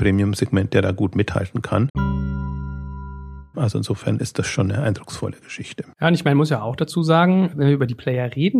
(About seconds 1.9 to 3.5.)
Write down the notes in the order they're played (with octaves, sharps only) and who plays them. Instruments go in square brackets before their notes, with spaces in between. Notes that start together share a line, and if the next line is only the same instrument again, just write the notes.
[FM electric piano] C#2 C#3 G3 B5 F6